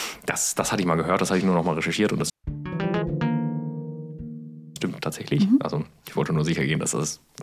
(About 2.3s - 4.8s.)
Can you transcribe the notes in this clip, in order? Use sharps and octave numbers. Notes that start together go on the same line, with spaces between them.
D3 A3
F#3
E3
F3 G3
D#3 G#3
D3 A3
D#3 A#3
A#3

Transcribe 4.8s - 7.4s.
stimmt tatsächlich. Also ich wollte nur sicher gehen, dass das,